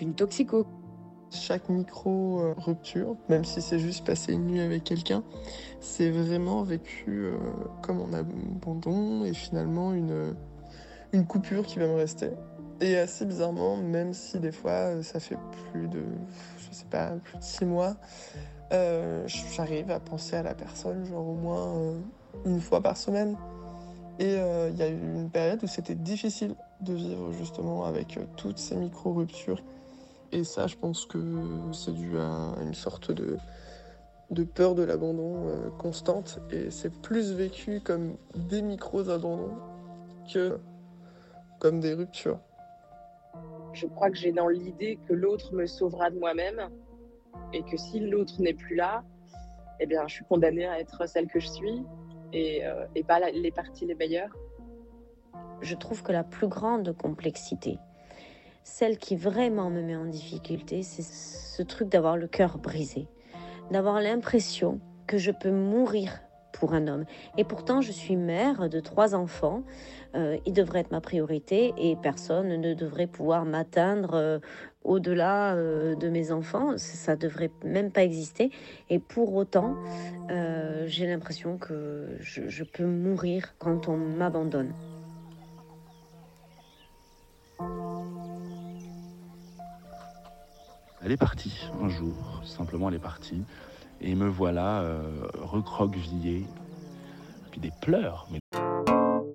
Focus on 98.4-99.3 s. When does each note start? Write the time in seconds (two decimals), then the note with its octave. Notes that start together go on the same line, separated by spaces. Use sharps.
98.53 A2 D3 F3
98.87 B2 A#3 C#4 C5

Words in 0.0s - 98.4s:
une toxico. Chaque micro-rupture, même si c'est juste passer une nuit avec quelqu'un, c'est vraiment vécu euh, comme un abandon et finalement une, une coupure qui va me rester. Et assez bizarrement, même si des fois euh, ça fait plus de, je sais pas, plus de six mois, euh, j'arrive à penser à la personne genre au moins une fois par semaine. Et euh, il y a eu une période où c'était difficile de vivre justement avec euh, toutes ces micro-ruptures. Et ça, je pense que c'est dû à une sorte de, de peur de l'abandon euh, constante. Et c'est plus vécu comme des micros-abandons que comme des ruptures. Je crois que j'ai dans l'idée que l'autre me sauvera de moi-même et que si l'autre n'est plus là, eh bien, je suis condamnée à être celle que je suis et, euh, et pas les parties les meilleures. je trouve que la plus grande complexité, celle qui vraiment me met en difficulté, c'est ce truc d'avoir le cœur brisé, d'avoir l'impression que je peux mourir pour un homme. Et pourtant, je suis mère de trois enfants, euh, il devrait être ma priorité et personne ne devrait pouvoir m'atteindre euh, au-delà euh, de mes enfants, ça devrait même pas exister. Et pour autant, euh, j'ai l'impression que je, peux mourir quand on m'abandonne. Elle est partie un jour, simplement elle est partie. Et me voilà recroquevillé puis des pleurs, mais